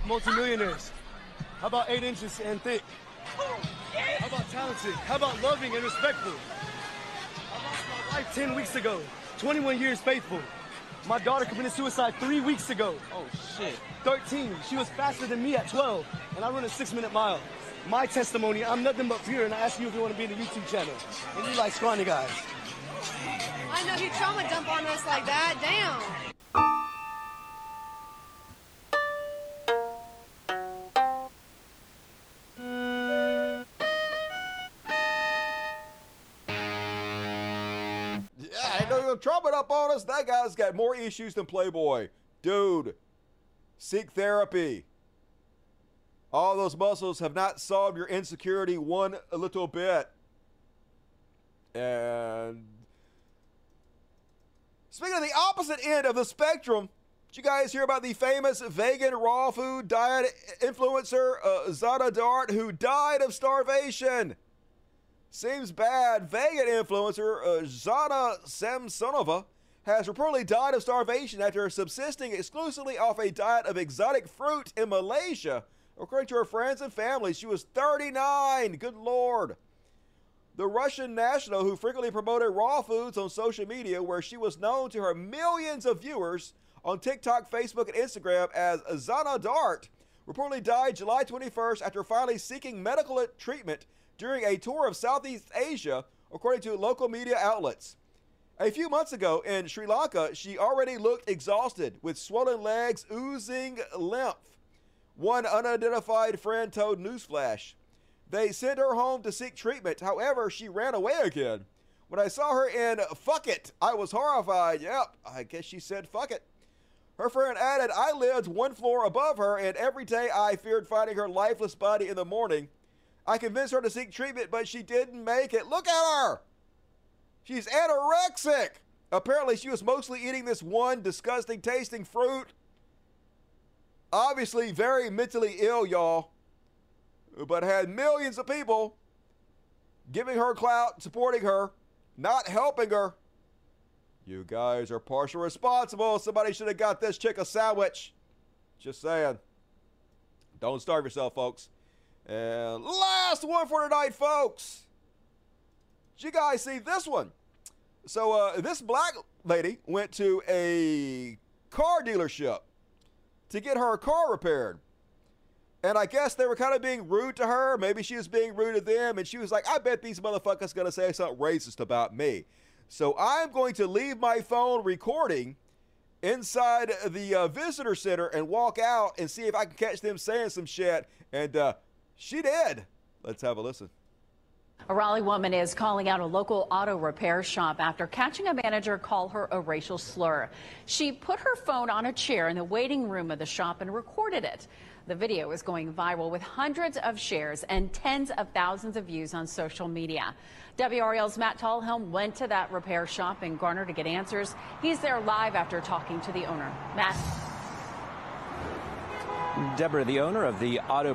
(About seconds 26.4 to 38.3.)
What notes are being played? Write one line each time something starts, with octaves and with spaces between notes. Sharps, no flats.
A5 D6 D#6
D5
A#3
F#3
C4
B3 F#5
D5
D#5
F#5
D#5 A5
G#2 G#3